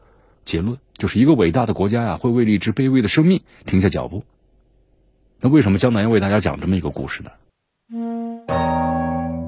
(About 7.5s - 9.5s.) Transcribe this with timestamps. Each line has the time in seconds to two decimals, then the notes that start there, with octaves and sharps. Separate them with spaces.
7.90 A#3
8.49 E2 D#3 C#5 D#5 G5 A#5